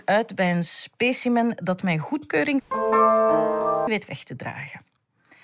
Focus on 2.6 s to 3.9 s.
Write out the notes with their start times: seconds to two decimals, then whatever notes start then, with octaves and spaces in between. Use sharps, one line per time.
2.71 A3 C5
2.92 A4 C5 D5 E5
3.29 D#3 D#4 E4
3.61 G4